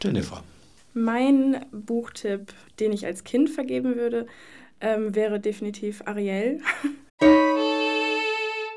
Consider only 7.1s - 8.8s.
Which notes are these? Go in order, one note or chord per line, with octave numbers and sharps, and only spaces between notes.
D#4 C#5 B5
A4